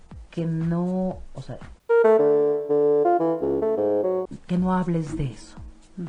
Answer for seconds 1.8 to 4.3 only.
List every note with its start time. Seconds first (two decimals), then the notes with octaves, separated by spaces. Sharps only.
1.90 A#4
2.04 A3
2.19 D3
2.70 D3
3.05 F4
3.19 E3
3.41 C#2
3.62 A3
3.77 G#2
4.03 F#3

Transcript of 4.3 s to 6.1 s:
que no hables de eso.